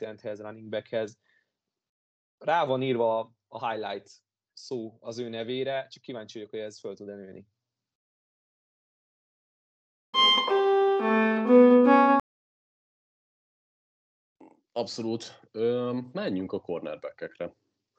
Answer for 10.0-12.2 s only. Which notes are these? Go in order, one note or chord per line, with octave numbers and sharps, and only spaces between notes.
C6
G4
A3
B3
C#4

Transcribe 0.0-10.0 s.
endhez, running backhez. Rá van írva a highlight szó az ő nevére, csak kíváncsi vagyok, hogy ez föl tud nőni.